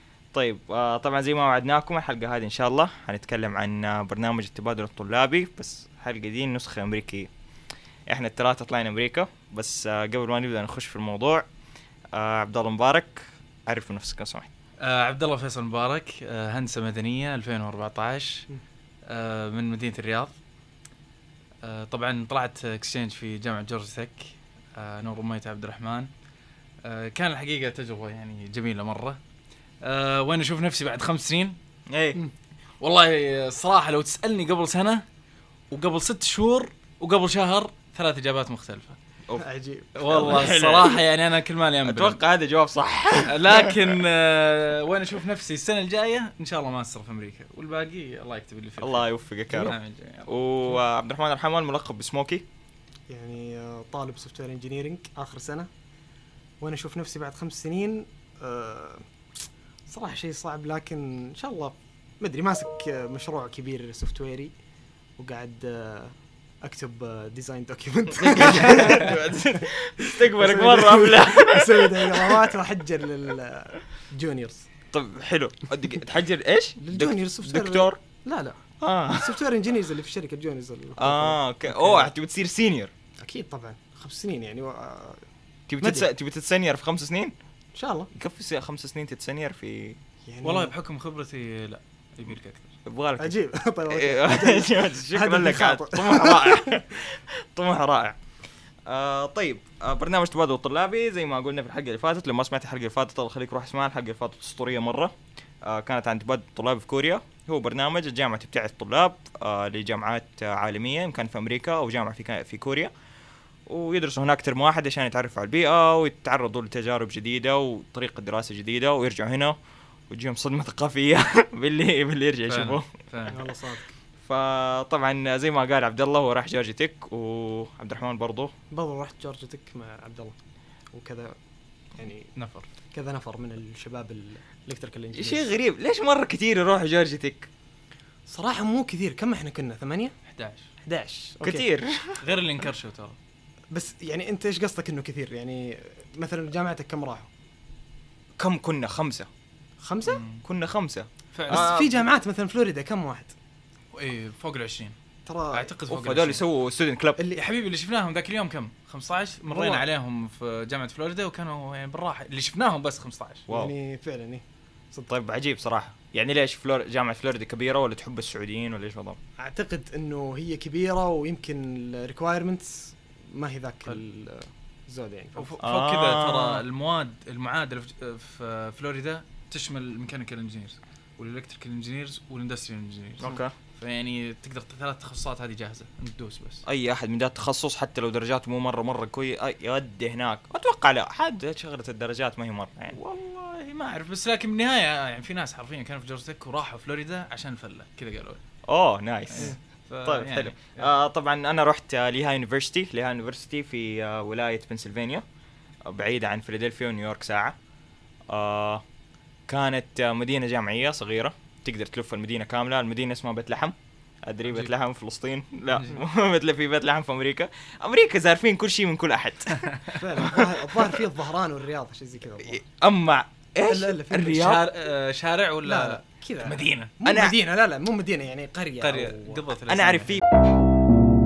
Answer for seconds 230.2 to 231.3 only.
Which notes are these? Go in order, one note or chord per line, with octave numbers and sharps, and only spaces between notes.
F5
C2 E5
C2
A#2